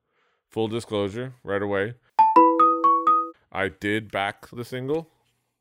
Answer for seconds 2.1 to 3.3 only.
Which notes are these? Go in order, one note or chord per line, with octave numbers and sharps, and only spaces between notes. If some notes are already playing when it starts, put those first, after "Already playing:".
A5
E4 B4 B5
D#6
C#6
D#6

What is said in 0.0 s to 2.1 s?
full disclosure, right away.